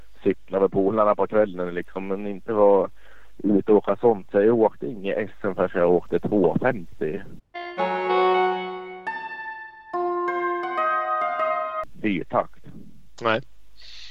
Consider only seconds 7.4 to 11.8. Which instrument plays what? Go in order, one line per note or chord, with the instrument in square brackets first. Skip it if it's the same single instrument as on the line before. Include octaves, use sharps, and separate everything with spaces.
[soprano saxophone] F4
[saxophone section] F#3 [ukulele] A4 G#5 A#5 [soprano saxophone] C#5
[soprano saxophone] F#4 [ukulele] B4 C5
[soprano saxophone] F#5 [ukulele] G#5
[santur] A5
F4
C5
F#5
D#5
F5
D#5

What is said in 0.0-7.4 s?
cykla med polarna på kvällen liksom. Men inte vara ute och åka sånt. Så jag åkte inget SM förrän jag åkte 250